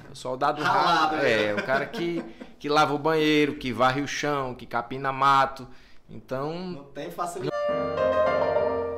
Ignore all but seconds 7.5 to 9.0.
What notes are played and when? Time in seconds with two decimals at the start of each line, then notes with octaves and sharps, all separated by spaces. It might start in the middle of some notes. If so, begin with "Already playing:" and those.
Already playing: D5 F5
7.68 F2 D#3
7.97 F1 C5 D#5
8.12 C5 D#5
8.26 F2 D#3 D5 F5
8.41 A#4 D5
8.56 F1 A#4 D5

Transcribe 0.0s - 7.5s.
Soldado Ralado, raso. É, o cara que, que lava o banheiro, que varre o chão, que capina mato. Então. Não tem facilidade.